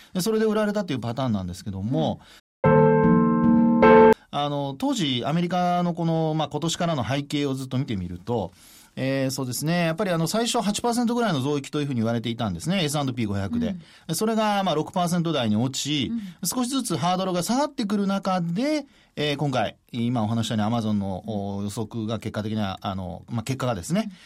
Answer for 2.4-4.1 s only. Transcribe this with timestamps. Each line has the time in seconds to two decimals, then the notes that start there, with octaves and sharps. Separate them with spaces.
2.64 D#3 G3 A#3 A4 C5
3.03 F3 A#3 D#4
3.43 G3 A#3 D#4
3.82 F3 A#3 F4 A4 C5